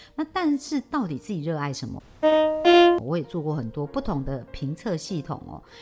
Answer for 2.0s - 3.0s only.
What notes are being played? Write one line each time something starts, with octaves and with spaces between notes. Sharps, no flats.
D#4
F4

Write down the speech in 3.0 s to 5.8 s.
我也做过很多不同的评测系统哦。